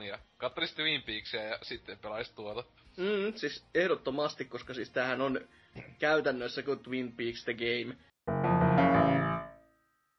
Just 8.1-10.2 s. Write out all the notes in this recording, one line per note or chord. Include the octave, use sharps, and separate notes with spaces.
F#1
F2
F#1
C#3
A1